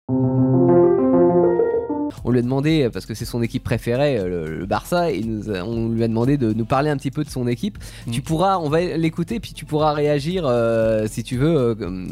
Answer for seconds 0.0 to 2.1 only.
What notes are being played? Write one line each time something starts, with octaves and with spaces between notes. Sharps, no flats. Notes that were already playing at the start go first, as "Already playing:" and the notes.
C3
C3
C3
F3
F3
G4
C4
F3
F3
A#4
A#4
A#4
D4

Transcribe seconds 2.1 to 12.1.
on lui a demandé, parce que c'est son équipe préférée, euh, le, le Barça, et nous on lui a demandé de nous parler un petit peu de son équipe. Tu pourras, on va l'écouter, puis tu pourras réagir euh, si tu veux, euh, comme,